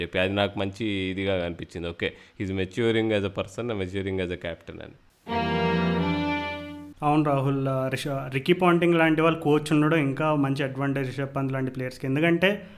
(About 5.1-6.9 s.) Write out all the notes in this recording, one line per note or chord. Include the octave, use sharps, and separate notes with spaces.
F2 E3 G3 A#3
D4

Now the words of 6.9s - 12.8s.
అవును రాహుల్ రిష రికీ పాంటింగ్ లాంటి వాళ్ళు కోచ్ ఉండడం ఇంకా మంచి అడ్వాంటేజ్ రిషబ్ పంత్ లాంటి ప్లేయర్స్కి ఎందుకంటే